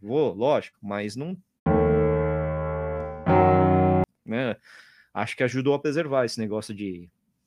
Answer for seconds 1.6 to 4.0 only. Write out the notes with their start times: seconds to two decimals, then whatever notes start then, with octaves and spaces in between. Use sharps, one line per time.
1.66 D#2 D#3 A3
3.26 F#2 D#3 F#3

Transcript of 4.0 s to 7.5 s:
Né, acho que ajudou a preservar esse negócio de